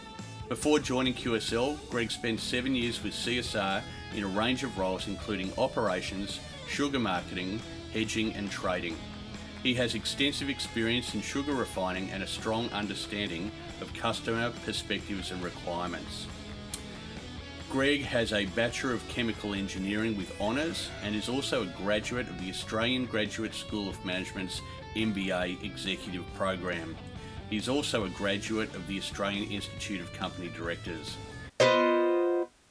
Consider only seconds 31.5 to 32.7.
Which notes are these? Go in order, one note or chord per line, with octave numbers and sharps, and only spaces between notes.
B3 F4 C5 D#5